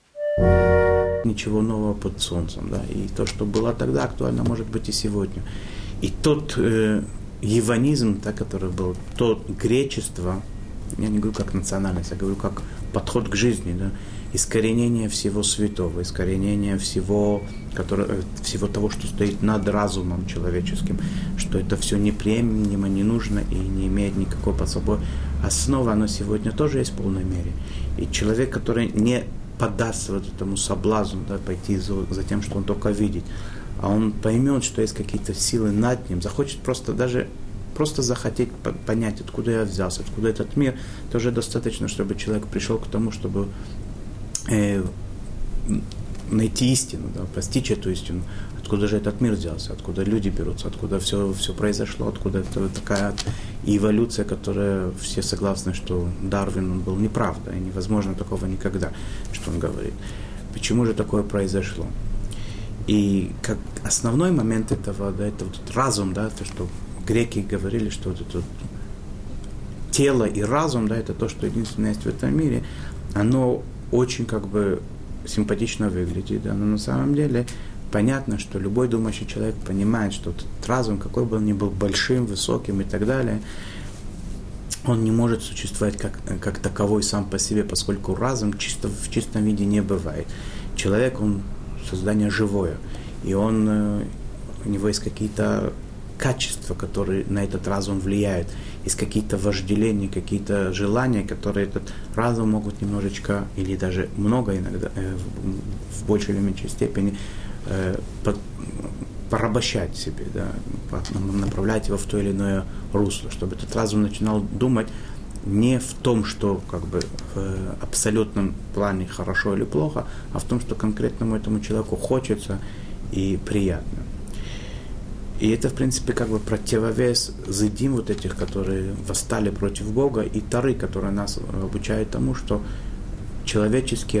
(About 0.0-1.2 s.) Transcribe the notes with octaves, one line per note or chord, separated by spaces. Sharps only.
D5
E1 F2 F#4 A#4